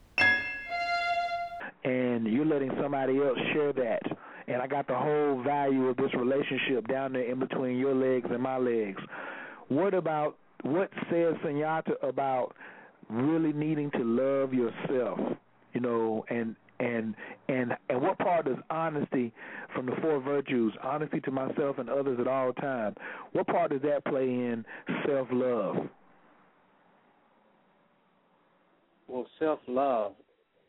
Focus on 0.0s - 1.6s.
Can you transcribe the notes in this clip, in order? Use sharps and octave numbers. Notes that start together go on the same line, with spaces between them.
G#6 C7 E7
F5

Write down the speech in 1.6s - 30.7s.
and you're letting somebody else share that. And I got the whole value of this relationship down there in between your legs and my legs. What about what says Sunyata about really needing to love yourself? You know, and and and and what part does honesty from the four virtues, honesty to myself and others at all times, what part does that play in self love? Well, self love